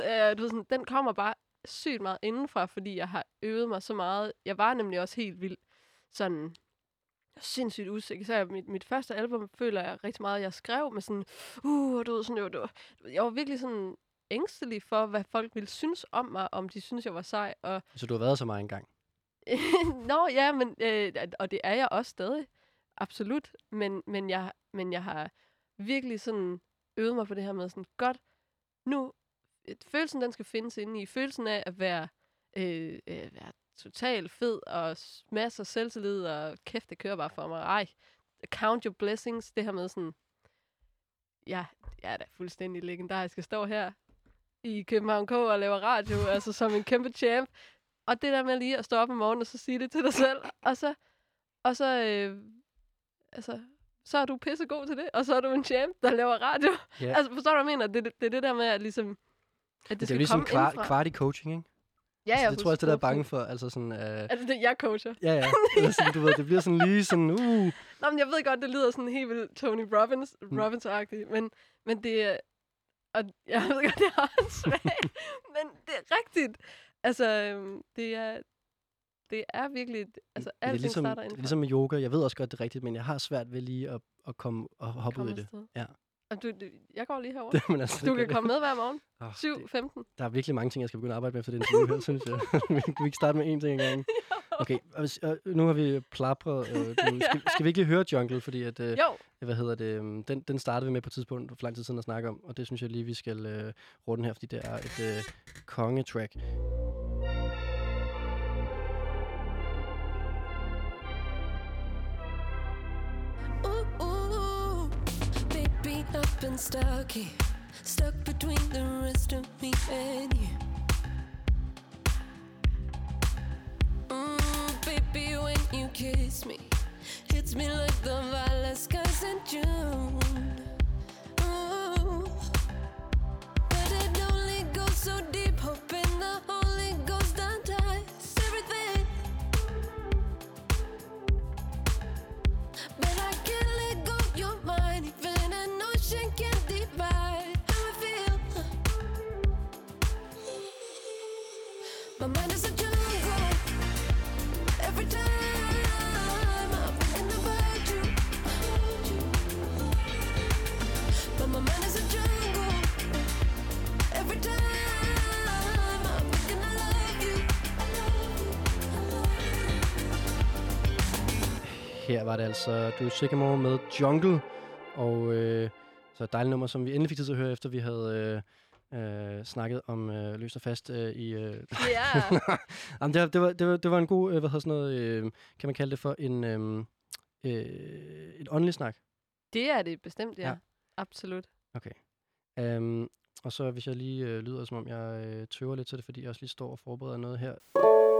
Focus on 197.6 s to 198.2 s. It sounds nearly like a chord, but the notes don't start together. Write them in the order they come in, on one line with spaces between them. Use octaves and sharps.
C#5 D5 A3